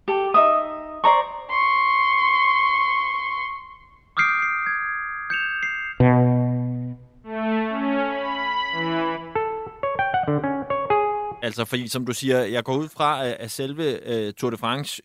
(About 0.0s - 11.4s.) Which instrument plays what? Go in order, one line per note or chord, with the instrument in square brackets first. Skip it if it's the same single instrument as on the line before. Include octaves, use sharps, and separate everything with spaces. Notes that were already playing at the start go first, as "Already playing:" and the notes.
[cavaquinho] G4 A4
D#4 E5 D#6
C5 D5 A#5 C#6
[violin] C6 C#6
[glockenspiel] D6 D#6 F6 G6 C7 D7
C7
G#6
G6 C#7 E7 F7
C7
[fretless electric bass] B2
[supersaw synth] A3
C#4
B5
E3
[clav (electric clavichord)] A4
C#5
G5
F#5
D3
C#4
C#5
G#4